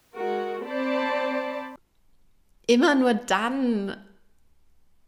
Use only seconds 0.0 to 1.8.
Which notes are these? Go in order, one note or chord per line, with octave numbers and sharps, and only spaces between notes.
G#3 F#4 A#4
C4 C5 D5 A5 B5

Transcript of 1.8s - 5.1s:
immer nur dann